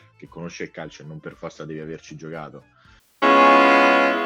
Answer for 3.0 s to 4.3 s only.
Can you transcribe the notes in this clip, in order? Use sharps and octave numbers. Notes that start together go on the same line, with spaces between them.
G#3 B3 C#4 E4 F4